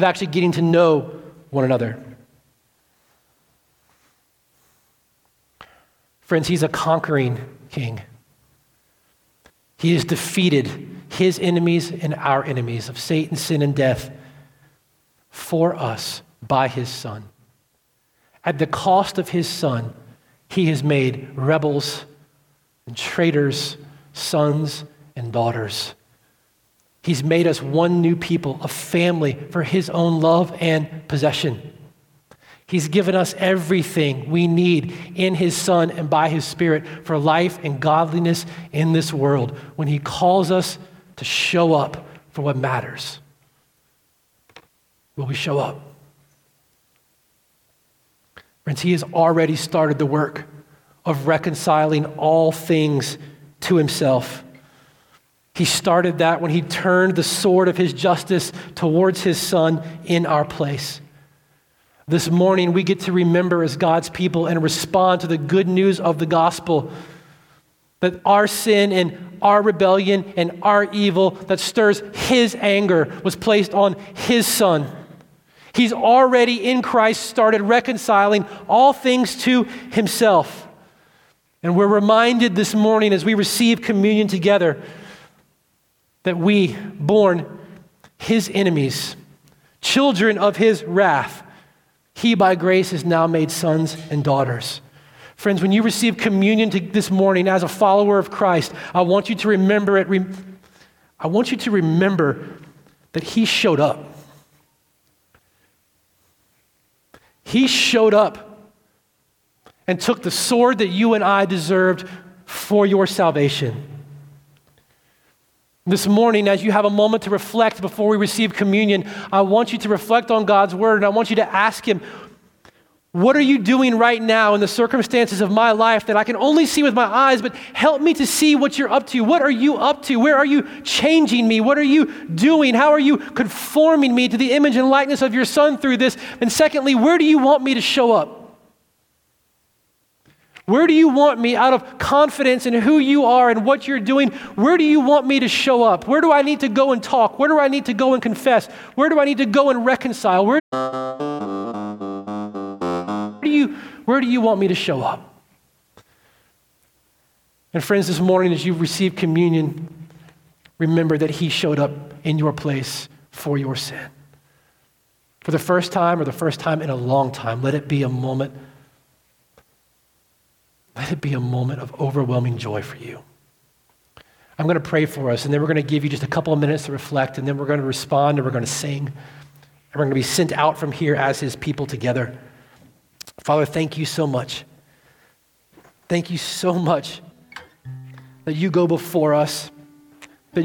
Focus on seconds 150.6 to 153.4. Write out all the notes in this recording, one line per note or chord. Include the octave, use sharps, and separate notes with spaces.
C3
C3
D3
G#2
G2
A#2
G#2
G2
G#2
G2
F2
G#2